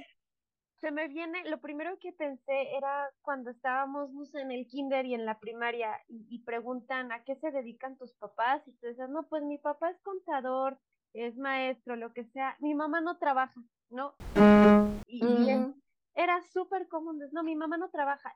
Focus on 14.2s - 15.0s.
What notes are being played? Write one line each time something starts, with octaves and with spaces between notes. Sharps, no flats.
G#3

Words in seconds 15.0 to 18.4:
Y, era súper común, no, mi mamá no trabaja.